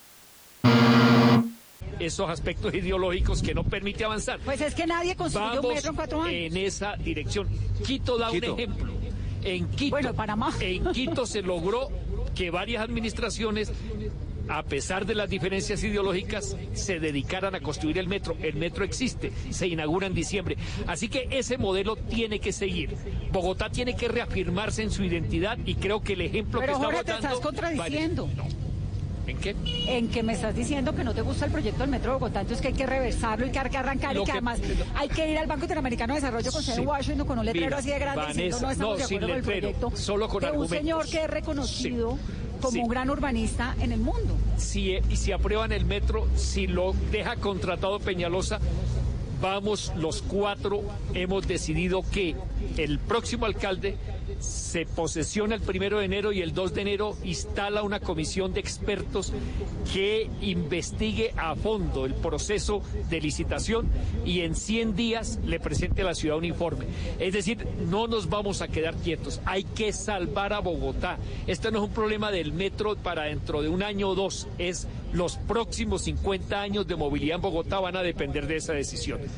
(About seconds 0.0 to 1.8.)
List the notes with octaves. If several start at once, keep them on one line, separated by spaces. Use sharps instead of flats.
B2 A#3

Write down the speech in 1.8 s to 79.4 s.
esos aspectos ideológicos que no permite avanzar. Pues es que nadie construyó un metro en cuatro años. en esa dirección. Quito da Quito. un ejemplo. En Quito, en Quito se logró que varias administraciones a pesar de las diferencias ideológicas, se dedicaran a construir el metro. El metro existe, se inaugura en diciembre. Así que ese modelo tiene que seguir. Bogotá tiene que reafirmarse en su identidad y creo que el ejemplo Pero que Jorge, estamos te dando... estás contradiciendo. No. ¿En qué? En que me estás diciendo que no te gusta el proyecto del Metro de Bogotá, entonces que hay que reversarlo y que hay que arrancar Lo y que, que- además hay que ir al Banco Interamericano de Desarrollo con sede Sí. Washington con un letrero Mira, así de grande diciendo no estamos no, de sin acuerdo con el letrero, proyecto solo con de un argumentos. señor que es reconocido como Sí. un gran urbanista en el mundo. si, y si aprueban el metro, si lo deja contratado Peñalosa, vamos los cuatro, hemos decidido que el próximo alcalde se posesiona el primero de enero y el 2 de enero instala una comisión de expertos que investigue a fondo el proceso de licitación y en 100 días le presente a la ciudad un informe. Es decir, no nos vamos a quedar quietos, hay que salvar a Bogotá. Este no es un problema del metro para dentro de un año o dos, es los próximos 50 años de movilidad en Bogotá van a depender de esa decisión.